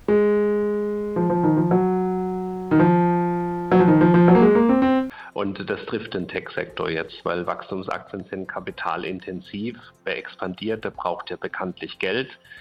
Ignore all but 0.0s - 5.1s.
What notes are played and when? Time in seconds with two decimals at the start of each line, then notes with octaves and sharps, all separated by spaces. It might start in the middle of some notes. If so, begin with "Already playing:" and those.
0.08 G#3
1.16 F3
1.30 F3
1.43 D#3
1.57 F3
1.71 F#3
2.71 D#3
2.79 F3
3.72 F#3
3.79 F3
3.88 D#3
4.01 F3
4.14 F3
4.28 F#3
4.35 A#3
4.42 G#3
4.55 A#3
4.69 C4
4.82 C4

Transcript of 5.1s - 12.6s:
Und das trifft den Tech-Sektor jetzt, weil Wachstumsaktien sind kapitalintensiv. Wer expandiert, der braucht ja bekanntlich Geld.